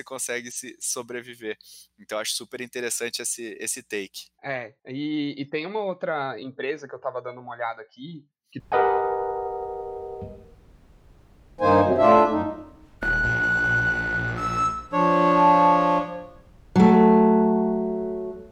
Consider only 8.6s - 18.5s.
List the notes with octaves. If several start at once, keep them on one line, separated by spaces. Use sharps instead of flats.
G4 A#4 B4 D#5 F#5 G#5
G2 D#3 A#3 D#4 C5 G#5
F#2 C3 F#3
A2 D4 F4 E5
F#2 D#4
D#1 F#6
A#1
E6
F3 D4 C#5
F#3 A3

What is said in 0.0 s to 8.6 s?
consegue se sobreviver. Então, acho super interessante esse, esse take. É, e, e tem uma outra empresa que eu estava dando uma olhada aqui, que